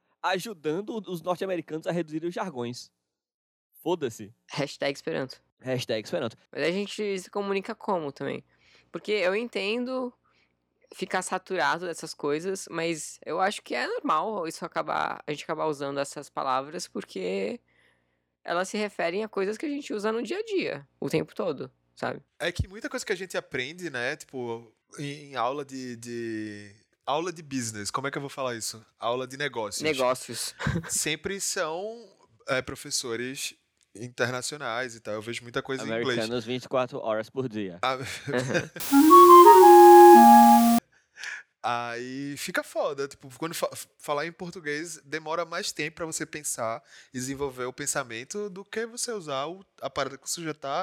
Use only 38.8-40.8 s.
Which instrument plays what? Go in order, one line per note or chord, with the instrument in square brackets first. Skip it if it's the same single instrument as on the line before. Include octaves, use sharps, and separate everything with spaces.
[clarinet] C#4
D#4
[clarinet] F4 [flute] C#6
[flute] C6
[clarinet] G#4 [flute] A#5
[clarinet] F#4
[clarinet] F4 [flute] G#5
[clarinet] A#3